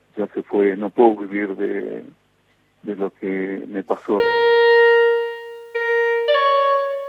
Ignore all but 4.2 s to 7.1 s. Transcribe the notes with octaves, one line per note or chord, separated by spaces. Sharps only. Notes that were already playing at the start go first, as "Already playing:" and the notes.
Already playing: A#4
A#4
D5
C#5